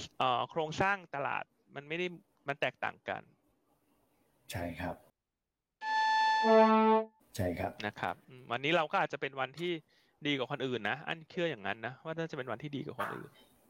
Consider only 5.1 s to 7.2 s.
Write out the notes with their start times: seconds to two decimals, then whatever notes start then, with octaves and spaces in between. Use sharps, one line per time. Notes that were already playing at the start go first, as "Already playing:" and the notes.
5.85 A5
6.45 A3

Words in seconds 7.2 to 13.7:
ใช่ครับนะครับวันนี้เราก็อาจจะเป็นวันที่ดีกว่าคนอื่นนะอันเชื่ออย่างนั้นนะว่าน่าจะเป็นวันที่ดีกว่าคนอื่น